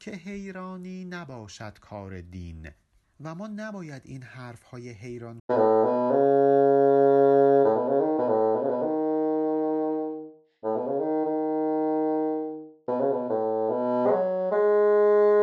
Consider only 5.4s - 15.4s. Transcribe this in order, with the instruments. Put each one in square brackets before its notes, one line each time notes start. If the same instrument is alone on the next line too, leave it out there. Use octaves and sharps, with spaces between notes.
[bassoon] B2
A2
B2
C#3
A2
B2
C#3
D#3
B2
A2
B2
C#3
B2
D#3
A2
B2
C#3
D#3
D#3
B2
C#3
B2
A2
B2
G#3
F#3
G#3